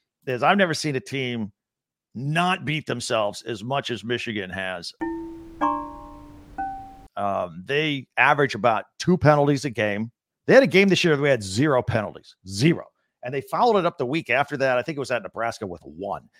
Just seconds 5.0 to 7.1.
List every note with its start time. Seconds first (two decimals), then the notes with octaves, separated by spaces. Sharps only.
5.01 E4
5.61 D4 D5 G#5 A#5 C6 C#6
6.58 C#4